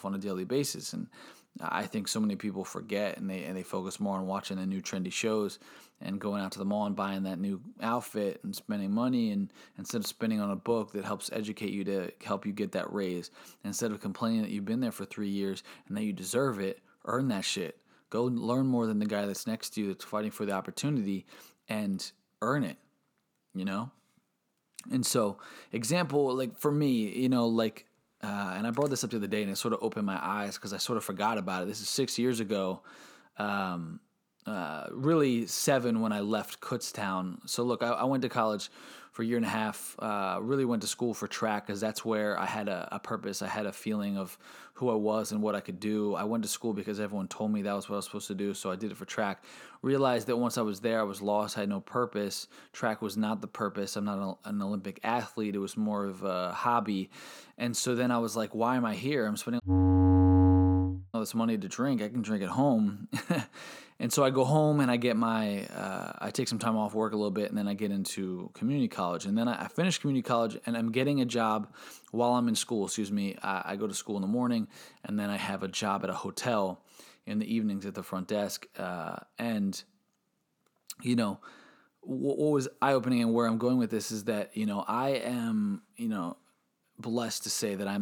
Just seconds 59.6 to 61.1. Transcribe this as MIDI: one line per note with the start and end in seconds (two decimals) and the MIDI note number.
59.64 61.03 42